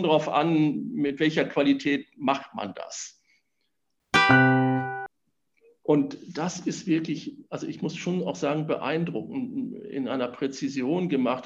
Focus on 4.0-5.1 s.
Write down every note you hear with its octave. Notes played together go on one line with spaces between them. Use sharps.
G4 B4
C3 F#6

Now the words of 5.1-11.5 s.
Und das ist wirklich, also ich muss schon auch sagen, beeindruckend in einer Präzision gemacht.